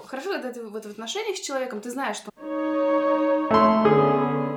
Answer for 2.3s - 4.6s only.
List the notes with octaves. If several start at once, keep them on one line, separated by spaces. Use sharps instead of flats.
D#4 C#5
A3 C6
D3 B3 C#4 G#4